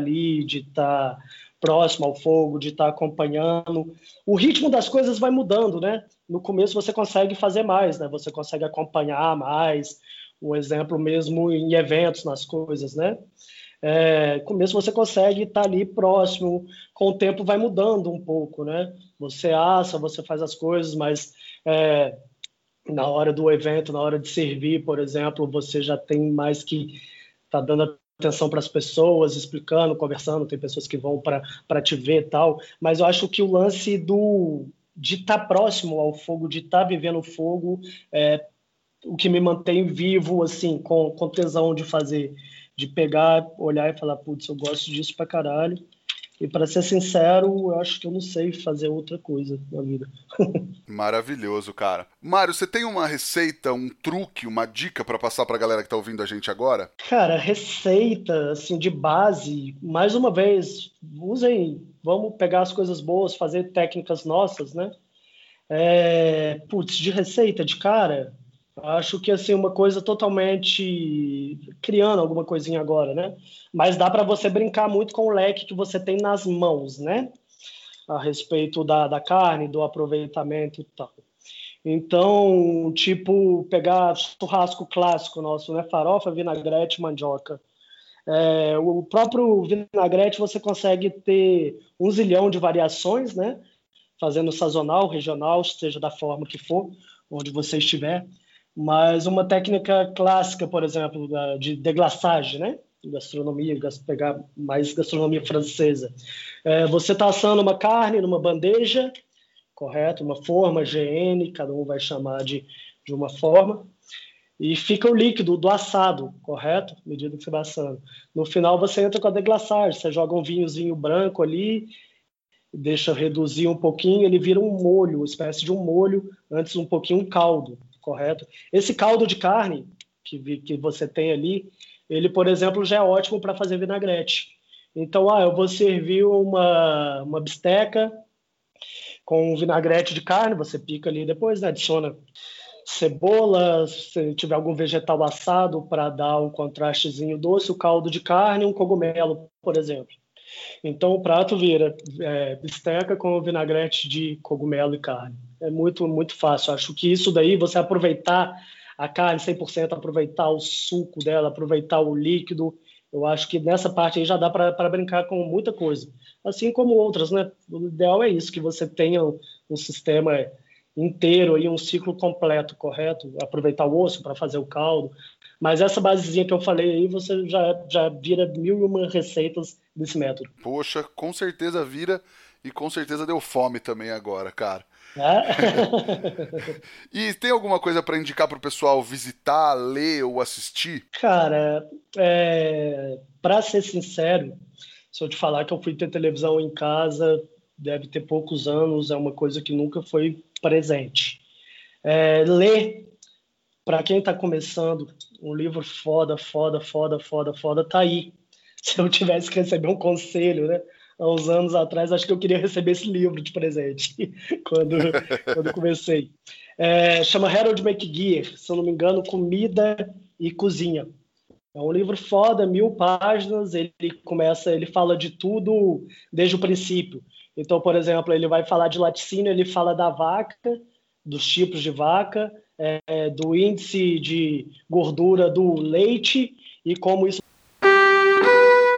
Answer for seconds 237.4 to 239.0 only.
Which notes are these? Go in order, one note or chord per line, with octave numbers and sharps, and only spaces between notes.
G4
B4